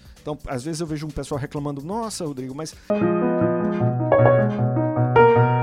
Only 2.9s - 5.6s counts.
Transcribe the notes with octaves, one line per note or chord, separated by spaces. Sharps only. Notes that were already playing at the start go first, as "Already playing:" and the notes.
Already playing: G#3 D#5
F3
B3
F3
G#3
B2
D#4
C#5
B2
C#5
G#3
B2
D#4
B2
A#3 A#4
B2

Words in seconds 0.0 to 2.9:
Então, às vezes eu vejo um pessoal reclamando: nossa, Rodrigo, mas